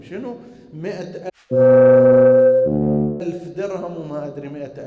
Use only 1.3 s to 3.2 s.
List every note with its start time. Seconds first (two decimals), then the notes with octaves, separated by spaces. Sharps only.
1.51 B2 C5
2.66 D2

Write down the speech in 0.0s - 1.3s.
شنو؟ مئة